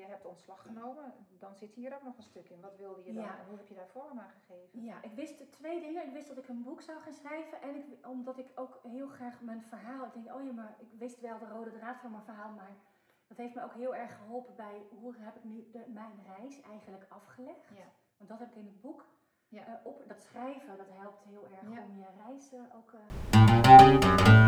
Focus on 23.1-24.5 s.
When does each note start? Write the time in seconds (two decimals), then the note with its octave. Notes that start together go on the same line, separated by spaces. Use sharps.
23.33 A2
23.48 A#2
23.64 C3
23.79 C#3
24.02 F#2
24.18 F#2
24.25 A2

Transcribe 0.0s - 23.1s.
hebt ontslag genomen. Dan zit hier ook nog een stuk in. Wat wilde je dan? Ja. En hoe heb je daar vorm aan gegeven? Ja, ik wist twee dingen. Ik wist dat ik een boek zou gaan schrijven. En ik, omdat ik ook heel graag mijn verhaal. Ik denk, oh ja, maar ik wist wel de rode draad van mijn verhaal. Maar dat heeft me ook heel erg geholpen bij hoe heb ik nu de, mijn reis eigenlijk afgelegd. Ja. Want dat heb ik in het boek. Ja. Eh, op, dat schrijven, dat helpt heel erg Ja. om je reizen ook eh,